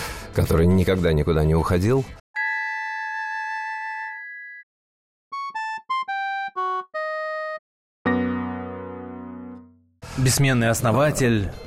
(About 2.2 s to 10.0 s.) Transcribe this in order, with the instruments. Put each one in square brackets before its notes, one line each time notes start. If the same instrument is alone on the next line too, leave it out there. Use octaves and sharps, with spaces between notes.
[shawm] A5 [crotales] G#6 B6
[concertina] C#6
A5
C6
G5
F#4
D#5
[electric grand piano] F#2 B3 D6 A#6